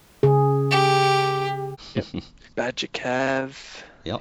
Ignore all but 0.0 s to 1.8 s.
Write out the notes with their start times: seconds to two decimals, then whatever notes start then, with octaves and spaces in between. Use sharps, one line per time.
0.23 C#3 G#4
0.71 G4